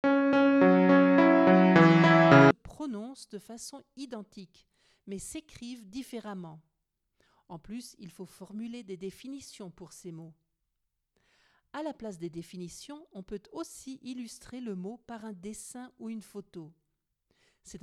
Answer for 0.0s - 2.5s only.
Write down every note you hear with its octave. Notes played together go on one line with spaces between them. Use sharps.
C#4
C#4
F#3
C#4
E4
F#3
E3
E4
C#3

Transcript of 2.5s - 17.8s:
prononcent de façon identique, mais s'écrivent différemment. En plus, il faut formuler des définitions pour ces mots. À la place des définitions, on peut aussi illustrer le mot par un dessin ou une photo. C'est